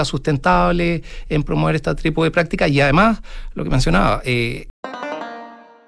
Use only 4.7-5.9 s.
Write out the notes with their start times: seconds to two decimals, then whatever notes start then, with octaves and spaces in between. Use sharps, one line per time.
4.84 C4
4.94 B3
5.03 D4
5.12 D#3
5.21 A#3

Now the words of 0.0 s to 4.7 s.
sustentable, en promover este tipo de prácticas y además, lo que mencionaba, eh,